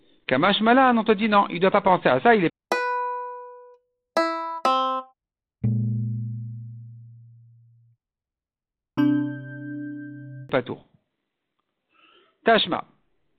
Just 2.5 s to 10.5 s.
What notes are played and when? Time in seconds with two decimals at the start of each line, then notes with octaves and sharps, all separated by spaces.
2.72 B4
4.17 E4
4.65 C4
5.64 A#2 G#3
8.97 C3 D4 G6